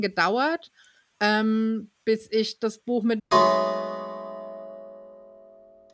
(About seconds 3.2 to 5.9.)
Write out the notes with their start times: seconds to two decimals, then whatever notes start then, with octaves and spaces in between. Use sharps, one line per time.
3.31 F#3 G#3 A3 B3 D#4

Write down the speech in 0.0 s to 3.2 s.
gedauert, ähm, bis ich das Buch mit